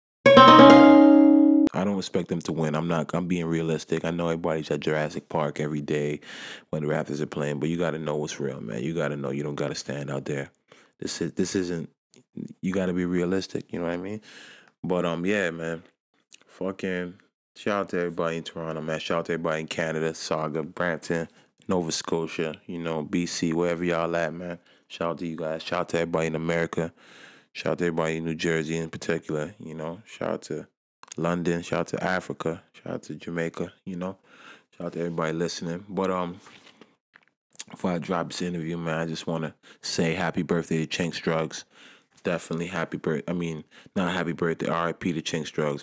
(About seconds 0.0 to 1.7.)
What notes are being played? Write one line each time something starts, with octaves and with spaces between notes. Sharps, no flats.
C#5
C4
D#4
C#4
F5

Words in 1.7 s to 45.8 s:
I don't expect them to win. I'm not. I'm being realistic. I know everybody's at Jurassic Park every day when the Raptors are playing, but you got to know what's real, man. You got to know you don't got to stand out there. This is this isn't. You got to be realistic. You know what I mean? But um, yeah, man. Fucking shout out to everybody in Toronto, man. Shout out to everybody in Canada, Sauga, Brampton, Nova Scotia, you know, BC, wherever y'all at, man. Shout out to you guys. Shout out to everybody in America. Shout out to everybody in New Jersey in particular, you know. Shout out to London, shout out to Africa, shout out to Jamaica, you know. Shout out to everybody listening. But um before I drop this interview, man, I just wanna say happy birthday to Chinx Drugz. Definitely happy birthday. I mean, not happy birthday, RIP to Chinx Drugz.